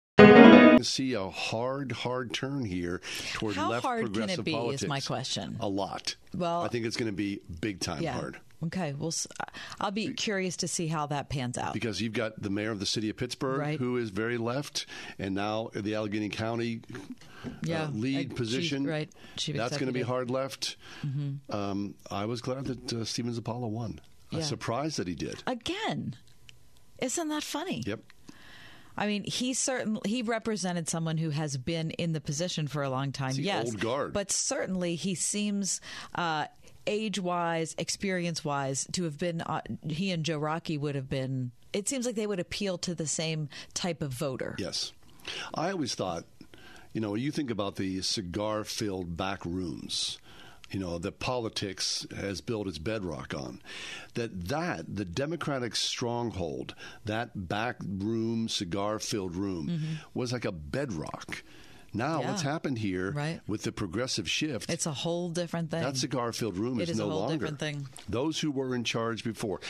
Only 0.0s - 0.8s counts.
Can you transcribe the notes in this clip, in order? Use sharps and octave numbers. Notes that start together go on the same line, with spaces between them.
G#3 B3
A#3 C#4
E4
B3 D#4